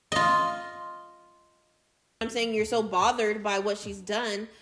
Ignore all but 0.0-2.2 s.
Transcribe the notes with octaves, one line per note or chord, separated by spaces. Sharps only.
F4 D#5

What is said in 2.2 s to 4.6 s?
I'm saying. You're so bothered by what she's done.